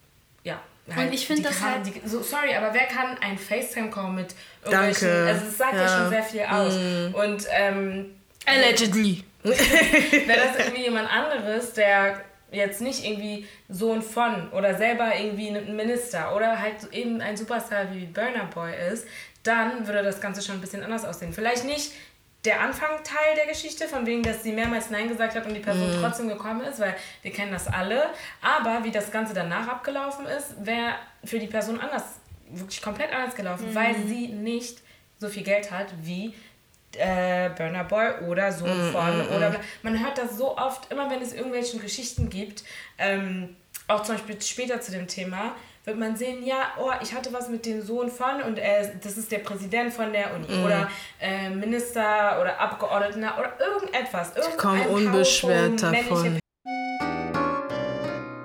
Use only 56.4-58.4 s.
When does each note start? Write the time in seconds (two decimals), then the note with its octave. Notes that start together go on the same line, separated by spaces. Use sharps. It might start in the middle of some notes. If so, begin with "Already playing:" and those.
56.66 C4 F#5
57.00 E2 D4 D#4 G4
57.34 C#4 D4 F4 C#6
57.70 C2 B2 D5
58.04 D#4 F4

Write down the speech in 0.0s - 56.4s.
ja. Und ich find die das haben- halt- die, so, sorry, aber wer kann ein FaceTime-Call mit Danke. irgendwelchen, also es sagt ja, Ja. schon sehr viel aus. Und ähm, Allegedly. Wäre das irgendwie jemand anderes, der jetzt nicht irgendwie Sohn von oder selber irgendwie ein Minister oder halt eben ein Superstar wie Burner Boy ist, dann würde das Ganze schon ein bisschen anders aussehen. Vielleicht nicht der Anfangteil der Geschichte, von wegen, dass sie mehrmals Nein gesagt hat und die Person trotzdem gekommen ist, weil wir kennen das alle. Aber wie das Ganze danach abgelaufen ist, wäre für die Person anders, wirklich komplett anders gelaufen, weil sie nicht so viel Geld hat wie äh, Burner Boy oder Sohn von oder bla- man hört das so oft, immer wenn es irgendwelche Geschichten gibt, ähm, auch zum Beispiel später zu dem Thema, wird man sehen, ja, oh, ich hatte was mit dem Sohn von und er, das ist der Präsident von der Uni oder äh, Minister oder Abgeordneter oder irgendetwas. kommen irgendein unbeschwert powerful männliche davon.